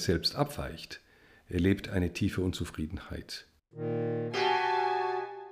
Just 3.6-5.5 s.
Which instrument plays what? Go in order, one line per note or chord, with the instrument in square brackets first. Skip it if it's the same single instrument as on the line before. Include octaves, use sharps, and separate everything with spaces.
[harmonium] A#2 D#3
[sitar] B2 G4 [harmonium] F#4 [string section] G#5 A5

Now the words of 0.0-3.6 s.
Selbst abweicht, erlebt eine tiefe Unzufriedenheit.